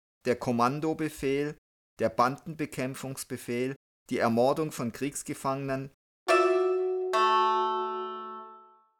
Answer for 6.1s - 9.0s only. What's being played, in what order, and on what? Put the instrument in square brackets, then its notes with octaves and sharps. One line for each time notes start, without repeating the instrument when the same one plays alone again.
[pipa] F4 D5 E5 [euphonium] F#4
[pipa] A3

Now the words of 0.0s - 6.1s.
der Kommandobefehl, der Bandenbekämpfungsbefehl, die Ermordung von Kriegsgefangenen,